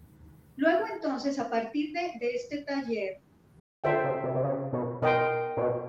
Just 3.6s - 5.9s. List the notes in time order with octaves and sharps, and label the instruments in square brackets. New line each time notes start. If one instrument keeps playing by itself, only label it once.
[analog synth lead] D3 [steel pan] F4 A4 C5 E5 G5
[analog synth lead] C#3
C3
C3
C#3
B2
[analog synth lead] B2 [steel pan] A#4 D#5 G5 C6
[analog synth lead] A#2
B2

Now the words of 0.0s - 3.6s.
Luego entonces, a partir de, de este taller,